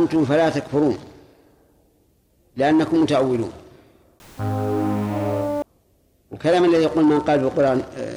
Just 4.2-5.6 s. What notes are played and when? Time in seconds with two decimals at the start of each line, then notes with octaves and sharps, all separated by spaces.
4.38 G#2 C4
5.10 D4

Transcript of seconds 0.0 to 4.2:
أنتم فلا تكفرون لأنكم متأولون.